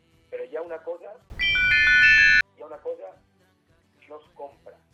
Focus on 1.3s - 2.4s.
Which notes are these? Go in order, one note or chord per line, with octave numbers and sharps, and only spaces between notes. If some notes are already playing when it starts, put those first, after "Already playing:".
B6 D7 G7
F#6
A6 C7 D#7 G7
F#6
A6 C#7 E7
G#6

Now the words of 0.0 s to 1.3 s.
Però hi ha una cosa,